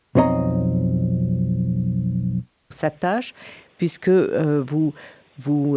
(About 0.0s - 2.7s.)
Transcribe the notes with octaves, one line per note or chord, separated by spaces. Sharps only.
B1 F2 C4 C#5 D#5 A#5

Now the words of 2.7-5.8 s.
s'attache, puisque euh, vous, vous